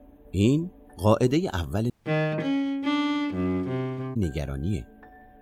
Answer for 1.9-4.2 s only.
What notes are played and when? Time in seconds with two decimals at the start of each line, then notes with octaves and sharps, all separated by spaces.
2.07 D#3
2.41 C#4
2.85 D4
3.34 F#2
3.68 C3